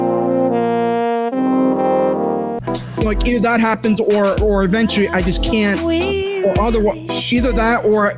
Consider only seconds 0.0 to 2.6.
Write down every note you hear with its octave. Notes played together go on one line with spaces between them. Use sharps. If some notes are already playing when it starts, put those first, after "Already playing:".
Already playing: A#2 F3 C4
A#3
F2 D#3 G3 C4
C4
A#3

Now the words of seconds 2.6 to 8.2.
like either that happens or or eventually i just can't or otherwise either that or